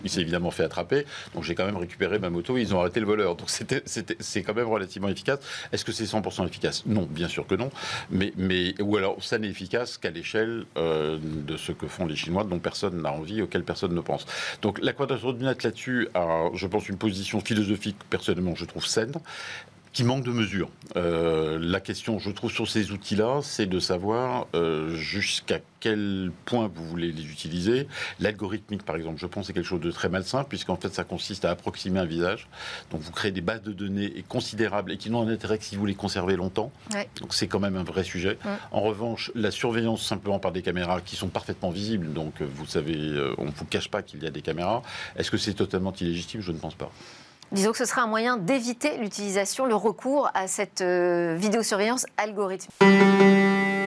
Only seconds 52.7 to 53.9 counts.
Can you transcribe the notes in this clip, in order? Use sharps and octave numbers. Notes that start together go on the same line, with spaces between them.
G3
G3
G3